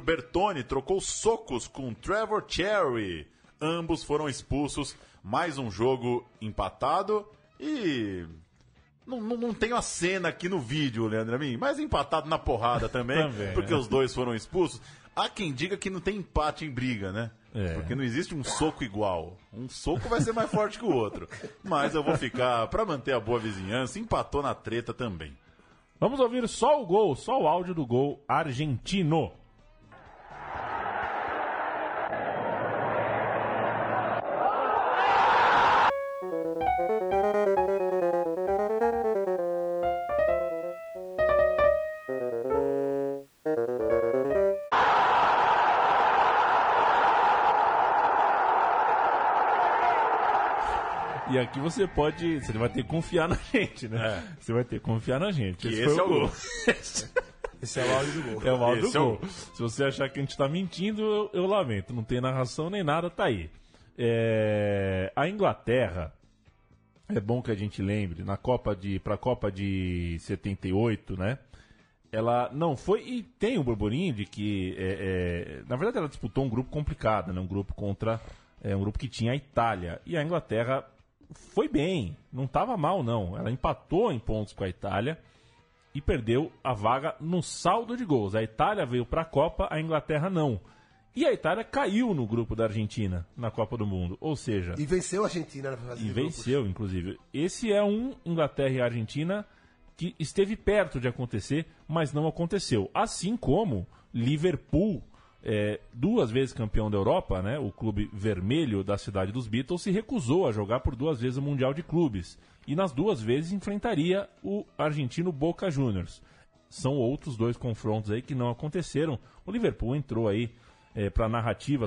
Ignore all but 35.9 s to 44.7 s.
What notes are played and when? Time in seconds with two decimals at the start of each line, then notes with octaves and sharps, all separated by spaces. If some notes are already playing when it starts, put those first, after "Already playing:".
Already playing: C#5
36.22 F#3
36.32 E3
36.44 E3
36.55 E3
36.61 G5
36.66 F#5
36.78 F3
36.89 A3
37.01 F#3
37.11 G3 G5
37.23 G#3
37.34 G#3
37.46 G3
37.57 F#3 G#5
37.68 G3
37.80 F#3
37.91 F#3
38.02 F3
38.13 F3
38.25 E3
38.37 F#3
38.47 G3 G5
38.59 G#3
38.69 A3
38.81 A#3 G#5
38.92 A#3 G5
39.04 A3
39.15 G3
39.27 F#3
39.38 F3
39.83 F5
40.09 D5
40.19 D#5
40.28 F3 E5
40.40 F3
40.51 E3
40.63 F3
40.96 F#3
41.19 D#5
41.29 D5
41.39 D#5
41.58 D5
41.64 D#5
42.09 C3
42.20 B2
42.32 A#2
42.44 C3
42.50 A4
42.54 C#3 A#4
43.45 D#3
43.57 A#2
43.67 B2
43.79 A2 D5
43.90 A#2 C#5
44.02 A#2
44.13 C3
44.24 C#3
44.30 D#5
44.35 G3 D5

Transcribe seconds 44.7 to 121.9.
E aqui você pode. Você vai ter que confiar na gente, né? Você vai ter que confiar na gente. É. Que esse é o gol. Esse é o áudio do gol. É o áudio do Esse é o gol. Se você achar que a gente tá mentindo, eu, eu lamento. Não tem narração nem nada, tá aí. É, a Inglaterra, é bom que a gente lembre, na Copa de. pra Copa de 78, né? Ela não foi. E tem um burburinho de que. é, é, na verdade, ela disputou um grupo complicado, né? Um grupo contra. É, um grupo que tinha a Itália. E a Inglaterra foi bem. Não estava mal, não. Ela empatou em pontos com a Itália e perdeu a vaga no saldo de gols. A Itália veio para a Copa, a Inglaterra não. E a Itália caiu no grupo da Argentina na Copa do Mundo. Ou seja, E venceu a Argentina na fase e venceu, inclusive. Esse é um Inglaterra e Argentina que esteve perto de acontecer, mas não aconteceu. Assim como Liverpool, é, duas vezes campeão da Europa, né, o clube vermelho da cidade dos Beatles, se recusou a jogar por duas vezes o Mundial de Clubes. E nas duas vezes enfrentaria o argentino Boca Juniors. São outros dois confrontos aí que não aconteceram. O Liverpool entrou aí para a narrativa